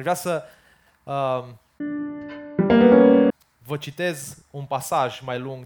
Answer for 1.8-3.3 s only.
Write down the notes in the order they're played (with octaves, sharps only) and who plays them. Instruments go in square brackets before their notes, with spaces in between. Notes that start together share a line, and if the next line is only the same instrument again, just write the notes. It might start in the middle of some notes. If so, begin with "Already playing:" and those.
Already playing: [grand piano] D4
G3
A#3
B3
C#4